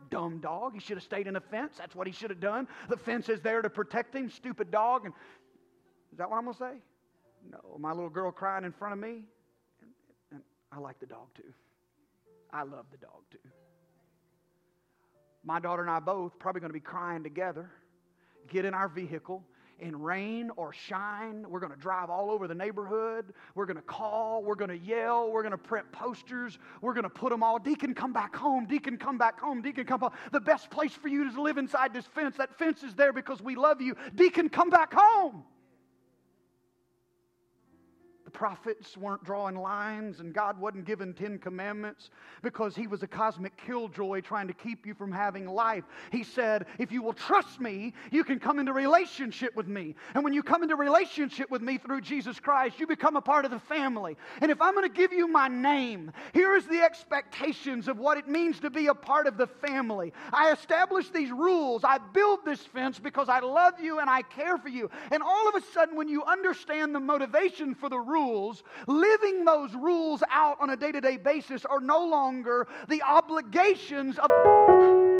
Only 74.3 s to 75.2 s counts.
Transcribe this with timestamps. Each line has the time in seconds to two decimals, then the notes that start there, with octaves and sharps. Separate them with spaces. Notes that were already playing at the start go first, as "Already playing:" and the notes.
Already playing: B4 D5 E5
74.45 G#4
74.68 F#4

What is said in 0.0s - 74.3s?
Dumb dog. He should have stayed in the fence. That's what he should have done. The fence is there to protect him. Stupid dog. And is that what I'm going to say? No. My little girl crying in front of me. And, and I like the dog too. I love the dog too. My daughter and I both probably going to be crying together. Get in our vehicle in rain or shine. We're going to drive all over the neighborhood. We're going to call. We're going to yell. We're going to print posters. We're going to put them all. Deacon, come back home. Deacon, come back home. Deacon, come home. The best place for you is to live inside this fence. That fence is there because we love you. Deacon, come back home prophets weren't drawing lines and God wasn't giving Ten Commandments because He was a cosmic killjoy trying to keep you from having life. He said, If you will trust me, you can come into relationship with me. And when you come into relationship with me through Jesus Christ, you become a part of the family. And if I'm going to give you my name, here is the expectations of what it means to be a part of the family. I establish these rules. I build this fence because I love you and I care for you. And all of a sudden, when you understand the motivation for the rules, rules, living those rules out on a day to day basis are no longer the obligations of